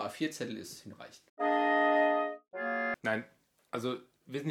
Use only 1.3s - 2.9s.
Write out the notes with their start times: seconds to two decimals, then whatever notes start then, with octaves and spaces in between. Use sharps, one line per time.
1.39 A#3 D4 G#4 D#5
2.54 F#3 A#3 F4 G#4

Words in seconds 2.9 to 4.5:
Nein, also wir sind